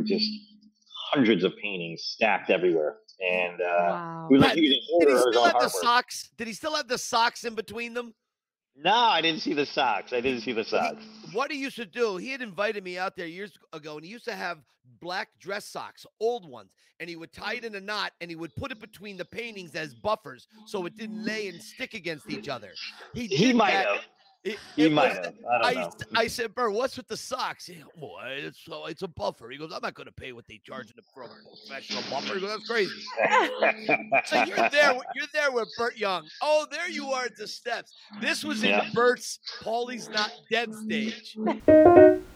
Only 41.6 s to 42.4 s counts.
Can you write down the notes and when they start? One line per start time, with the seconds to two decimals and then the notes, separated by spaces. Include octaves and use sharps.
41.68 D#4
41.85 F4
41.96 D#4 F#4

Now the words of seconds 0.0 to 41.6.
just hundreds of paintings stacked everywhere, and uh, wow. he was like using did he still have the socks did he still have the socks in between them No, I didn't see the socks. I didn't see the socks. what he used to do, he had invited me out there years ago, and he used to have black dress socks, old ones, and he would tie it in a knot and he would put it between the paintings as buffers so it didn't lay and stick against each other. He, He might that. have. It- He it might have. I I, don't know. s- I said, Burt, what's with the socks? He, well, it's so it's a buffer. He goes, I'm not going to pay what they charge in the professional buffer. He goes, That's crazy. So you're there. with- You're there with Burt Young. Oh, there you are at the steps. This was in Yeah. Burt's Paulie's Not Dead stage.